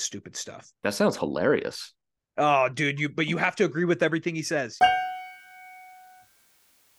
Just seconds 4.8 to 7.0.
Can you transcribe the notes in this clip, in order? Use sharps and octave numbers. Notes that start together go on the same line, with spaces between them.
F#5 G6 F7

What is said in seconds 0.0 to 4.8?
stupid stuff. That sounds hilarious. Oh, dude, you but you have to agree with everything he says.